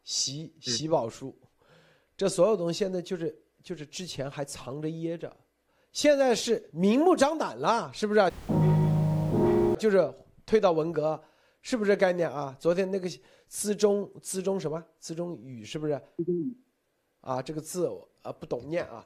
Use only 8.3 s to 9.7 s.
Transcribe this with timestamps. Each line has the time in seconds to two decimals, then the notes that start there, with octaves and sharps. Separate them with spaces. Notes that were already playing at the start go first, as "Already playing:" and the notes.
8.49 G#1 G#2 D#3 F#3
9.32 A#1 A#2 G#3 D#4 F#4